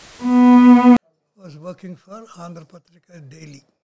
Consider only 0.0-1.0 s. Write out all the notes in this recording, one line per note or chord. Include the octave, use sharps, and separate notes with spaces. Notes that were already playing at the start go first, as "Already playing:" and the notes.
B3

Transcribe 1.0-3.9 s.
was working for Andhra Patrika daily.